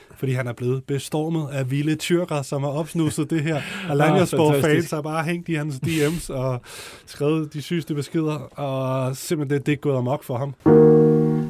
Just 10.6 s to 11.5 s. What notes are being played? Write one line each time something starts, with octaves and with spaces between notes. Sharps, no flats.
D#3 A#3 F#4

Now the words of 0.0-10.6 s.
fordi han er blevet bestormet af vilde tyrker, som har opsnuset det her. Og Langersborg fantastisk. fans har bare hængt i hans DM's og skrevet de sygeste beskeder, og simpelthen det, det er gået amok for ham.